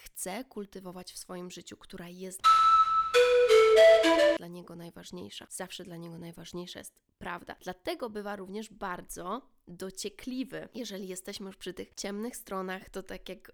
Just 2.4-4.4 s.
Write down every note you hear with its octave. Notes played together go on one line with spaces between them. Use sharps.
E6
B4
A4
E5
E4
D5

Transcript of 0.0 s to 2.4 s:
chce kultywować w swoim życiu, która jest